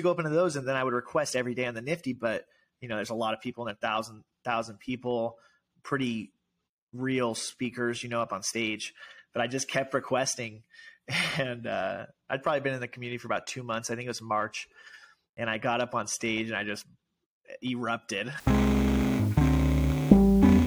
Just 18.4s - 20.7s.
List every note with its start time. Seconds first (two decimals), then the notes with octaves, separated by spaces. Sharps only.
18.47 C2 C3 G#3
19.19 G#2
19.37 C#2 D3 C4
20.11 A1 G3
20.43 F#1 E2 B3 C#4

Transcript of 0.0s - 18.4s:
to go up into those, and then I would request every day on the Nifty. But you know, there's a lot of people in a thousand thousand people, pretty real speakers, you know, up on stage but I just kept requesting. And uh, I'd probably been in the community for about two months. I think it was March. And I got up on stage and I just erupted.